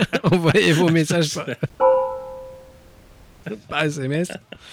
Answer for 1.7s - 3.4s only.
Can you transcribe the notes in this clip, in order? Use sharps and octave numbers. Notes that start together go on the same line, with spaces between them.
A#4 C5 G#5 A5 B5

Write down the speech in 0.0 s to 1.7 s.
envoyez vos messages par,